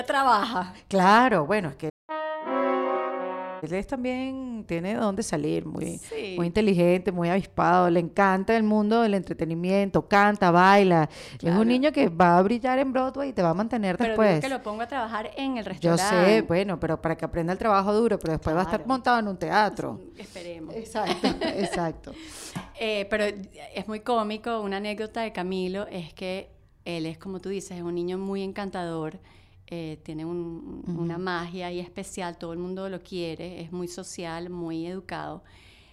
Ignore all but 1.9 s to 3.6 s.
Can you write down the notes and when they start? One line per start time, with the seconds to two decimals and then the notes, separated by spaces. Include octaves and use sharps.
2.09 D#4
2.46 C4 E4 F#4 C#5
2.83 D#4
3.19 F#3